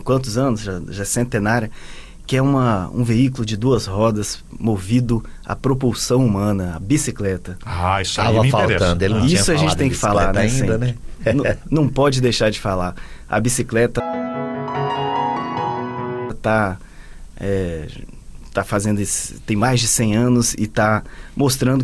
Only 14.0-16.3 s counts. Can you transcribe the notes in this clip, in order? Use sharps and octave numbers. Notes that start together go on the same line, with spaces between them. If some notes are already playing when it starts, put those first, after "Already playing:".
Already playing: B3 E5 G#5
B3
C#3
C#3
B5
C#3 F#5 A#5
A#5
C#3 G#5 B5
B3 G#5 B5
E3 A#5 C#6
B2 G#5 B5
B3
B2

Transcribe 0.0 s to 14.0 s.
quantos anos? Já, já é centenária, que é uma, um veículo de duas rodas movido a propulsão humana, a bicicleta. Ah, isso aí me faltando. Ele não isso a gente tem que falar, né? Ainda, né? não, não, pode deixar de falar. A bicicleta